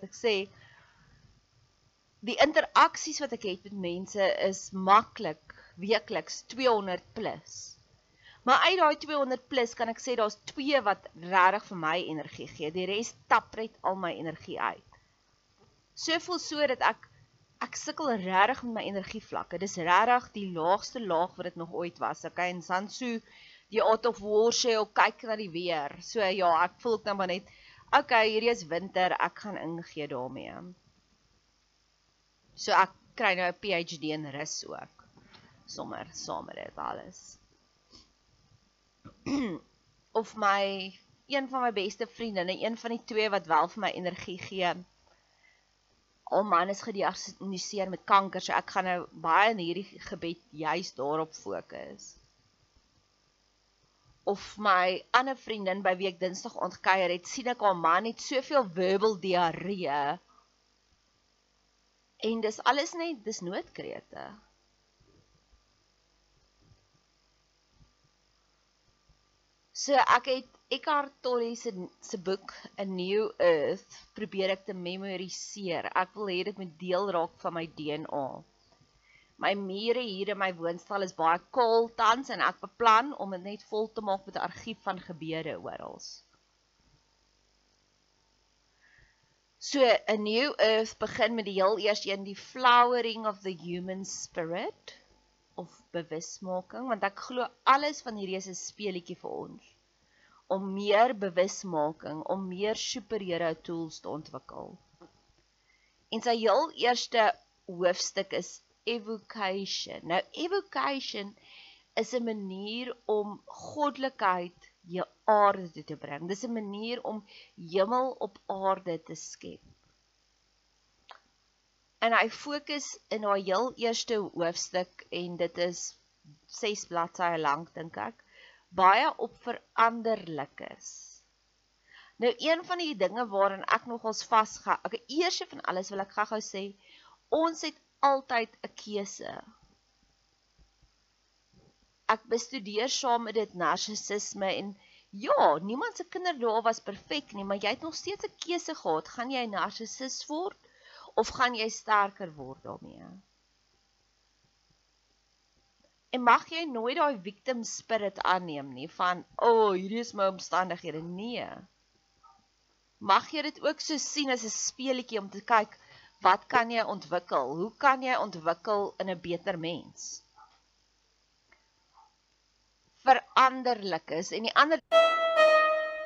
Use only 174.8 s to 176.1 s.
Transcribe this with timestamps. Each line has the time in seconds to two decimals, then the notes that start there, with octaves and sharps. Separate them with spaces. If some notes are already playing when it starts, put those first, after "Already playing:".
174.92 E5
175.37 D#5